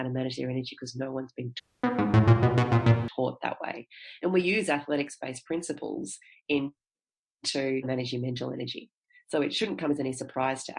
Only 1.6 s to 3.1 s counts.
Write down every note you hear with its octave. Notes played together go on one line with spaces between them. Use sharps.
B2
G#2
A2
A#2
B2
B2
A#2
A#2